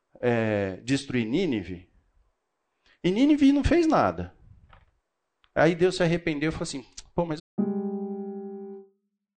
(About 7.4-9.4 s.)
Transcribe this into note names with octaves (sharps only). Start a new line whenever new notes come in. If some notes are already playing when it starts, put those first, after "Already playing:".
G3 G#3